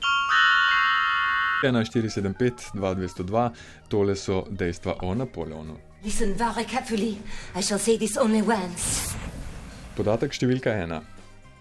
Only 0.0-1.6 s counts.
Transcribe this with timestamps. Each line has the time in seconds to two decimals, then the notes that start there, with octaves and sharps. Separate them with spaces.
0.02 C#6 F6 F7 G7
0.29 D#6 E6 F#6 G6 A6 A#6
0.69 C#6 C7